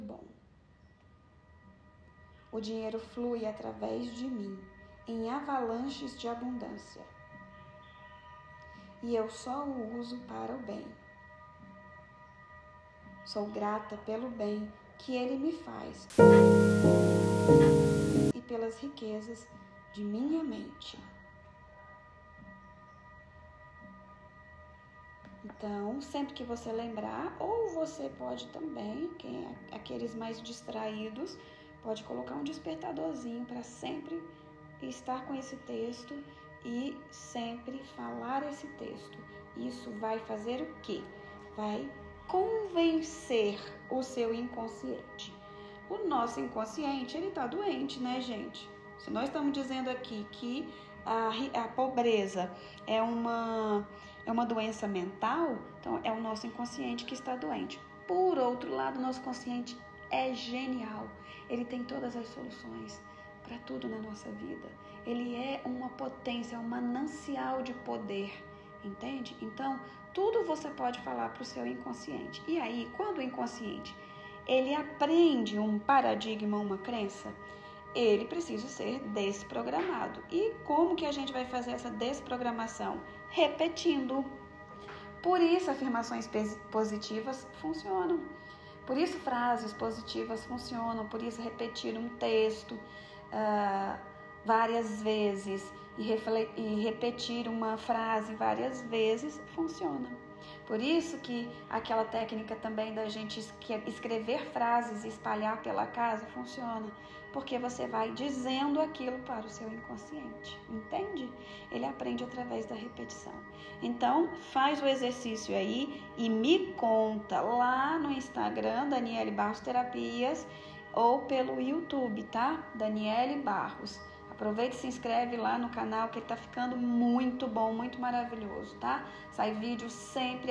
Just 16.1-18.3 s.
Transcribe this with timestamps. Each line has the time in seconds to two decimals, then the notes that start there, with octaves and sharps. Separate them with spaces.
16.18 G#2 F3 G#3 A#4
16.84 G#2 F3 G#3
17.48 D#2 C#3 G#3 A#4
18.14 C#3 G#3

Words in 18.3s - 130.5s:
e pelas riquezas de minha mente. Então, sempre que você lembrar, ou você pode também, quem é aqueles mais distraídos, pode colocar um despertadorzinho para sempre estar com esse texto e sempre falar esse texto. Isso vai fazer o quê? Vai convencer o seu inconsciente. O nosso inconsciente, ele tá doente, né, gente? Se nós estamos dizendo aqui que a, a pobreza é uma, é uma doença mental, então é o nosso inconsciente que está doente. Por outro lado, nosso consciente é genial. Ele tem todas as soluções para tudo na nossa vida. Ele é uma potência, um manancial de poder, entende? Então, tudo você pode falar para o seu inconsciente. E aí, quando o inconsciente ele aprende um paradigma, uma crença, ele precisa ser desprogramado. E como que a gente vai fazer essa desprogramação? Repetindo. Por isso, afirmações positivas funcionam. Por isso, frases positivas funcionam. Por isso, repetir um texto, uh, várias vezes e, e repetir uma frase várias vezes funciona. Por isso que aquela técnica também da gente escrever frases e espalhar pela casa funciona, porque você vai dizendo aquilo para o seu inconsciente, entende? Ele aprende através da repetição. Então, faz o exercício aí e me conta lá no Instagram Daniele Barros Terapias ou pelo YouTube, tá? Daniele Barros. Aproveita e se inscreve lá no canal que está ficando muito bom, muito maravilhoso, tá? Sai vídeo sempre